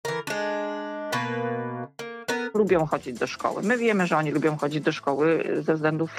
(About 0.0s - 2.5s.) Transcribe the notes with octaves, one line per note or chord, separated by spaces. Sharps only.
E3 A#4
G#3 D4
B2 A#3 B4
A#3
B3 A#4